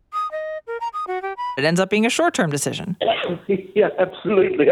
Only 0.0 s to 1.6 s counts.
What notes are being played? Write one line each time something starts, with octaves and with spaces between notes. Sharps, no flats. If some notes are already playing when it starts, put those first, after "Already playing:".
D#6
D#5
A#4
A#5
D#6
F#4
G4
B5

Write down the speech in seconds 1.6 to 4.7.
It ends up being a short term decision. yeah, absolutely.